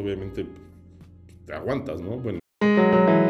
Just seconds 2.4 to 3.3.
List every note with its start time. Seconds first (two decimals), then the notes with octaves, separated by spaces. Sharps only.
2.61 G#3
2.77 F#3
2.93 F#3
3.07 E3